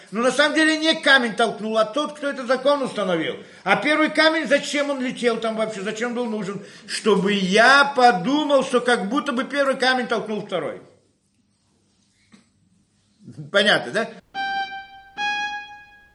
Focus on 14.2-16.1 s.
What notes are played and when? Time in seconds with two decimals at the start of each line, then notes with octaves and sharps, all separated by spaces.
14.36 G5
15.18 G#5